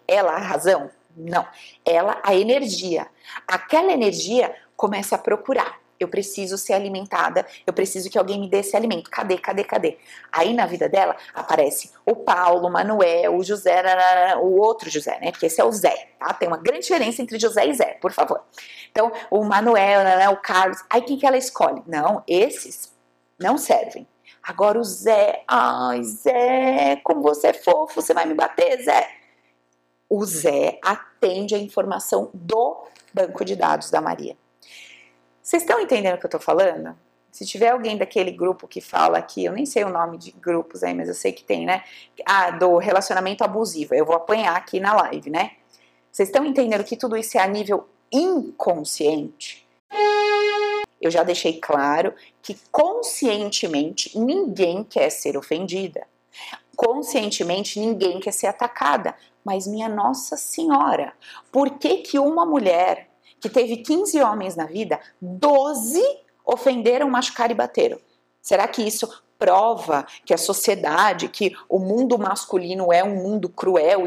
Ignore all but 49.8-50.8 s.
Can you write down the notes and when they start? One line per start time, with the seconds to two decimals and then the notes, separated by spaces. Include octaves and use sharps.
49.94 G#4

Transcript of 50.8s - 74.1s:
Eu já deixei claro que conscientemente ninguém quer ser ofendida. Conscientemente ninguém quer ser atacada. Mas minha Nossa Senhora, por que que uma mulher que teve 15 homens na vida, 12 ofenderam, machucaram e bateram. Será que isso prova que a sociedade, que o mundo masculino é um mundo cruel